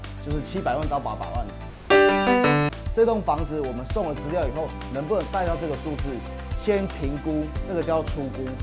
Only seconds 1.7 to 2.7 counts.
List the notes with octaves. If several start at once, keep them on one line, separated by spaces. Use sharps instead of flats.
D4 G4
G3
B3
D3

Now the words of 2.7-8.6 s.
这栋房子我们送了资料以后，能不能贷到这个数字？先评估，那个叫出估。